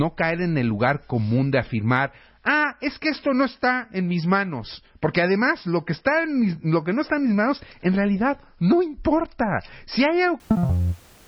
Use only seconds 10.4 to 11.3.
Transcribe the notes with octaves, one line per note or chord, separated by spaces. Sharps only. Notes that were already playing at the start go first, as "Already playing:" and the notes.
A3
F3
C3
F2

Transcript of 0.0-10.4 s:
no caer en el lugar común de afirmar, ah, es que esto no está en mis manos, porque además lo que está en mis- lo que no está en mis manos en realidad no importa. Si hay algo